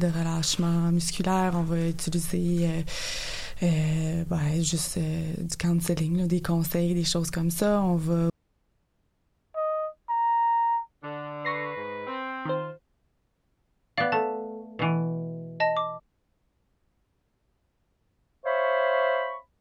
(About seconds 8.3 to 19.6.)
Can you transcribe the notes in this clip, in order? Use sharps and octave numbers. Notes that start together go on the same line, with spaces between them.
D#5
A#5
D3 D4
B4 C#6 A#6 C7
G#2
C4
D#3 F4 C5
B3 D5 F5
A3 A5
B2 E3
D#5 A5 A#6
D6
C5 C#5 E5 F5 B5 C#6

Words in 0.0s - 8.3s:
de relâchement musculaire, on va utiliser euh, euh, ben, juste du counseling, des conseils, des choses comme ça. On va